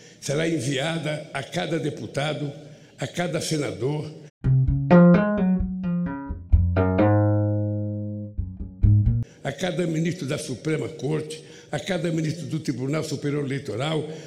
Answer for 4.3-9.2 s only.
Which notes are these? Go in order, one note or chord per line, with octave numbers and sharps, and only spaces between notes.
C3
C#3
F3
G#3
F#3
F#3
F3
C#3
F2
F2
F#2
G#2
F#2
F#2
G#2
A#2